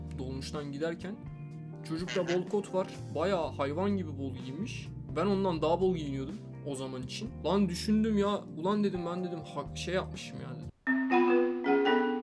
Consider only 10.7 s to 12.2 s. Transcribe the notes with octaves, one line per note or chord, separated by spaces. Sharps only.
C4
B3 F4 F#5 G5 B5
F4 B4
C#4 G#4 F#5
B3 D4 A4 G5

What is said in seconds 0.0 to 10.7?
dolmuştan giderken. Çocukta bol kot var. Bayağı hayvan gibi bol giyinmiş. Ben ondan daha bol giyiniyordum o zaman için. Lan düşündüm ya. Ulan dedim ben dedim hak şey yapmışım yani.